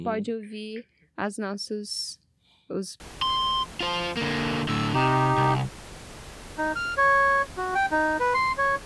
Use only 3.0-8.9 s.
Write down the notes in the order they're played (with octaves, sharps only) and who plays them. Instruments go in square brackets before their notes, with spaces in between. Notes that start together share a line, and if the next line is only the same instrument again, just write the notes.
[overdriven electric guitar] C6
F4 C5
D3 A#3
[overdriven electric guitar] A2 D3 [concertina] E6
[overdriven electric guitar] C3 [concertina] D#4 G4
[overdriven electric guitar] C2
[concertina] D#4
F6
C#5
F#4
G5
D#4
B4
C6
C#5